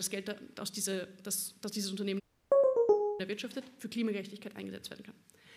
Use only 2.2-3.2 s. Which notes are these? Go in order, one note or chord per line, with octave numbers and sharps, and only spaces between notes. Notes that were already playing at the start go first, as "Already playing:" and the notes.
C#5
C5
A#4
G#4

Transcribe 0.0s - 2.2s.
das Geld, das, diese, das, das dieses Unternehmen